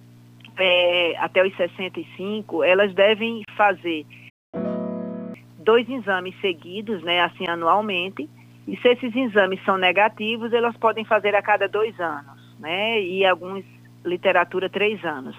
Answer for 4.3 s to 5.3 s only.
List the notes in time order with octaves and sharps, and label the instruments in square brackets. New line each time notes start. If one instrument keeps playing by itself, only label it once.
[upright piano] A2 F#3 B3 E4
D#5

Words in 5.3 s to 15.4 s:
dois exames seguidos, né, assim, anualmente, e se esses exames são negativos, elas podem fazer a cada dois anos, né, e alguns, literatura, três anos.